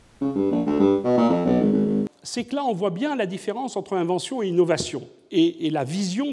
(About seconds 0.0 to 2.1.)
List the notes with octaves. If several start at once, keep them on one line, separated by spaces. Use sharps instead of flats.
C#3
G2
A#1
D2
G2
B2
A#2
F2
B1
G#1
G#1
G#1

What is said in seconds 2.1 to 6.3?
c'est que là on voit bien la différence entre invention et innovation et, la vision